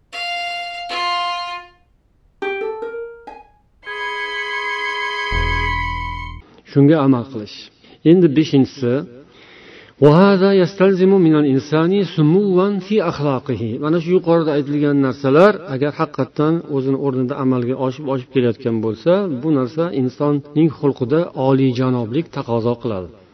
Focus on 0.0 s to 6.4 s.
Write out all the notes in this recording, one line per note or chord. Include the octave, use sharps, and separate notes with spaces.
F5
F4
G4
A4
A#4
G#5
G#4 B5 C6 C#7
E1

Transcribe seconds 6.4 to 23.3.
shunga amal qilish endi beshinchisi mana shu yuqorida aytilgan narsalar agar haqiqatdan o'zini o'rnida amalga oshib oshib kelayotgan bo'lsa bu narsa insonning xulqida oliyjanoblik taqozo qiladi